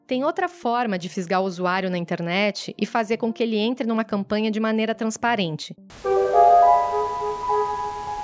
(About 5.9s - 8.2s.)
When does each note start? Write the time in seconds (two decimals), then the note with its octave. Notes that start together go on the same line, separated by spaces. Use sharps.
6.05 G4 B4
6.17 D5
6.24 D#5
6.33 G#4 F5
6.48 G#5
6.62 B5
6.91 G#4
7.21 G#4
7.43 B5
7.49 G#4 G#5
8.07 G#5